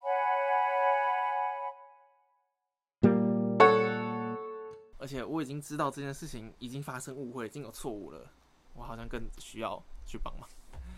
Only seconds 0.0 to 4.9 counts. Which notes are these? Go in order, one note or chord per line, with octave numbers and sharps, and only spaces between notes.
C#5 F#5 G#5 B5
A#2 G3 A#3
A4 C#5 F#5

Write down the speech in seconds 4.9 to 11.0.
而且我已经知道这件事情已经发生误会，已经有错误了，我好像更需要去帮忙。